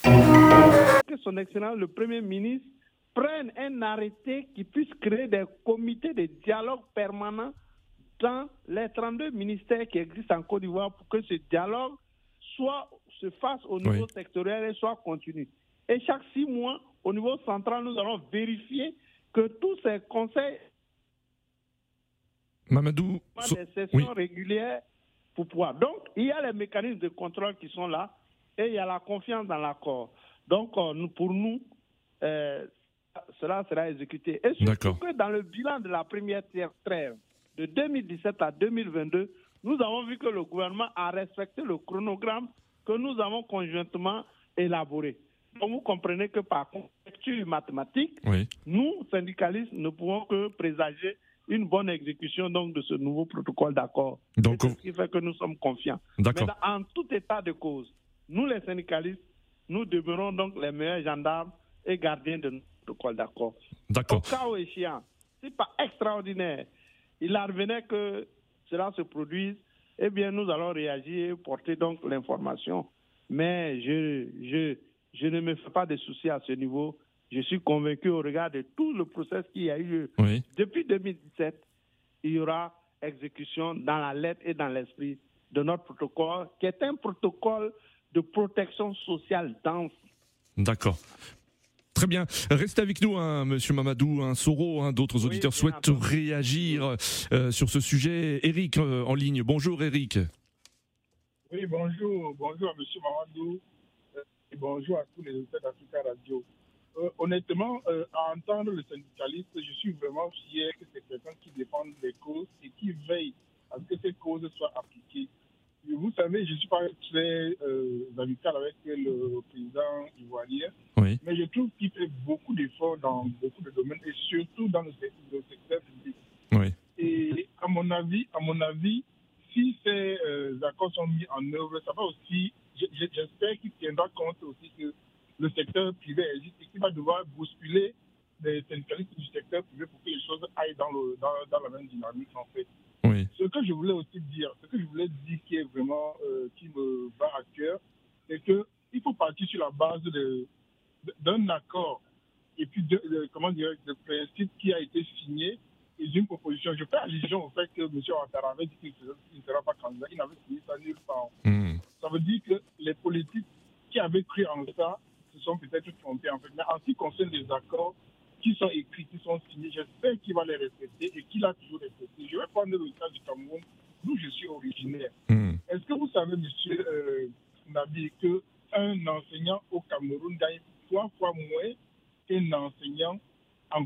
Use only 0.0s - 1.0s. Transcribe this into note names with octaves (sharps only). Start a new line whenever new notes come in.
B2 B3 G5
D#4
B5
G#2 D#3
D5
C#5